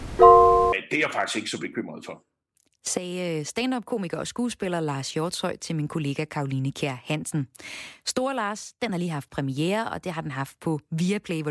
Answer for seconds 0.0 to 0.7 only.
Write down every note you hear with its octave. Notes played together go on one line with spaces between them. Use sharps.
F#4 A#4 F5 C6